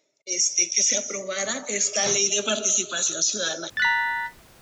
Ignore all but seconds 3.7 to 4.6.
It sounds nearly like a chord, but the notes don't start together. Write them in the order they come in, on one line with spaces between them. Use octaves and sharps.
A6 F#6 B6 A#5